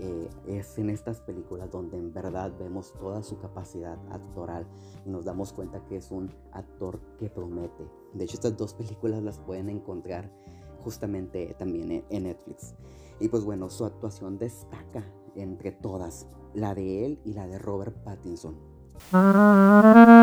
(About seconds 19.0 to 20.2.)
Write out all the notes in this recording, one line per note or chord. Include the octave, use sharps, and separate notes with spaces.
F#3
G3
G3
G#3
G3
G#3
A3
A#3
A#3